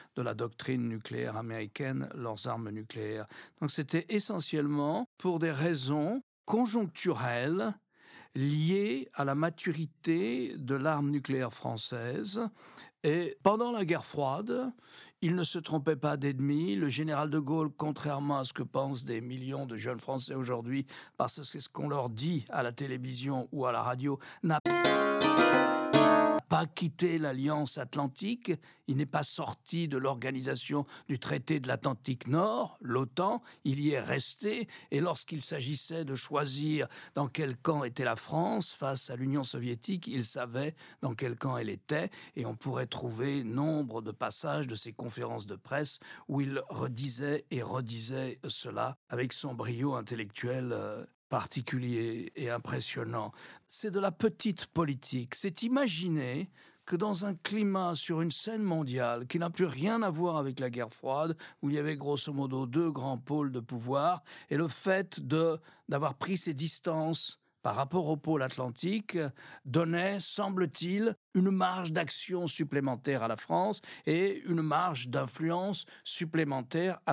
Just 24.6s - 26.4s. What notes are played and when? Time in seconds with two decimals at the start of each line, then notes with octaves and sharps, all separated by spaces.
24.66 F4 C6
24.84 G#3 C#4 F5 G5
25.21 D#4 D5 G5 A5
25.37 C4 F4 A#4 B4
25.53 C4
25.93 A3 D4 D#4 C#5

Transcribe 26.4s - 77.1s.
pas quitté l'Alliance Atlantique. Il n'est pas sorti de l'organisation du traité de l'Atlantique Nord, l'OTAN. Il y est resté. Et lorsqu'il s'agissait de choisir dans quel camp était la France face à l'Union soviétique, il savait dans quel camp elle était. Et on pourrait trouver nombre de passages de ses conférences de presse où il disait et redisait cela avec son brio intellectuel euh, particulier et impressionnant. C'est de la petite politique, c'est imaginer que dans un climat sur une scène mondiale qui n'a plus rien à voir avec la guerre froide, où il y avait grosso modo deux grands pôles de pouvoir, et le fait de d'avoir pris ses distances par rapport au pôle atlantique donnait, semble-t-il, une marge d'action supplémentaire à la France et une marge d'influence supplémentaire à